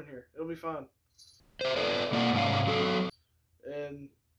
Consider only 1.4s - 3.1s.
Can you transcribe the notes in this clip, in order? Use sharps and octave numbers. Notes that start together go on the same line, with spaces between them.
C5 E5
A4 B4 D5
B2 A#3 F4 D5 F#5
G#2 C3 G#3 C#4 F5
F#3 A4